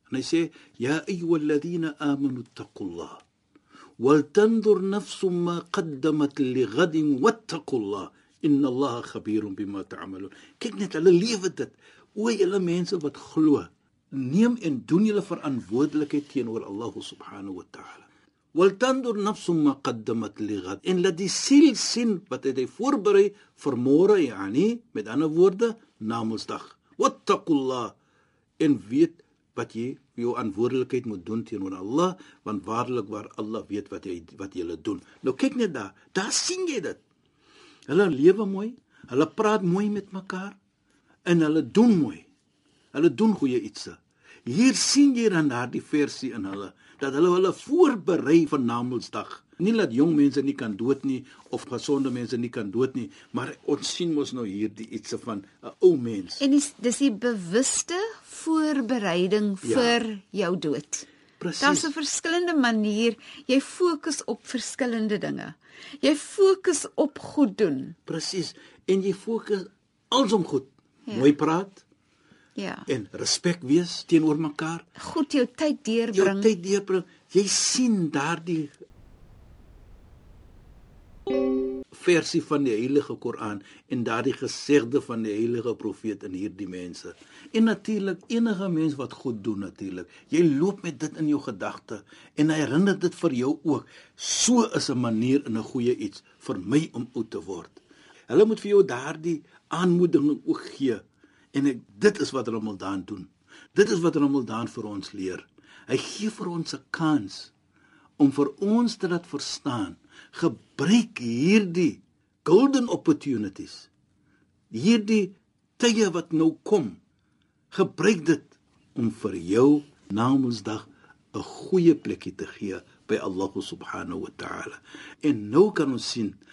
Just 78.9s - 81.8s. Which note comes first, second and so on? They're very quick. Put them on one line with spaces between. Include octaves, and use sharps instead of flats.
G4 C4 C#5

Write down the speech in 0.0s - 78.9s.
En hy sê ya ayyuhalladhina amanu taqullah ولتنظر نفس ما قدمت لغد واتقوا الله ان الله خبير بما تعملون kyk net hulle lewe dit o julle mense wat glo neem en doen julle verantwoordelikheid teenoor Allah subhanahu wa ta'ala ولتنظر نفس ما قدمت لغد en laat die siel sien wat het hy voorberei vir môre yani met ander woorde namedsdag wattaqullah en weet wat jy jou verantwoordelikheid moet doen teenoor Allah want waarlik waar Allah weet wat jy wat jy doen. Nou kyk net daar daar sien jy dit. Hulle lewe mooi hulle praat mooi met mekaar en hulle doen mooi. Hulle doen goeie ietsie. Hier sien jy dan daardie versie in hulle dat hulle hulle voorberei vir Namedsdag nie dat jong mense nie kan dood nie of gesonde mense nie kan dood nie maar ons sien mos nou hier die ietsie van 'n ou mens En dis dis die bewuste voorbereiding Ja. vir jou dood. Presies. Daar's 'n verskillende manier. Jy fokus op verskillende dinge. Jy fokus op goed doen. Presies. En jy fokus alsom goed. Ja. Mooi praat Ja. en respek wees teenoor mekaar. Goed jou tyd Jou deurbring. tyd deurbring. Jy sien daardie